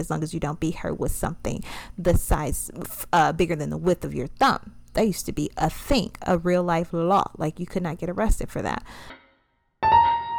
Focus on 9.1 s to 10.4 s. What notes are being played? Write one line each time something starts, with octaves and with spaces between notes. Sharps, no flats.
A5
A#5